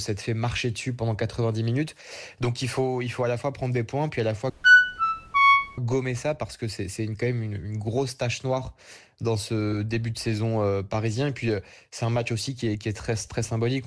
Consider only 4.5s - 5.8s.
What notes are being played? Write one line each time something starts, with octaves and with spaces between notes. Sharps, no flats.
F#6
E6
C#6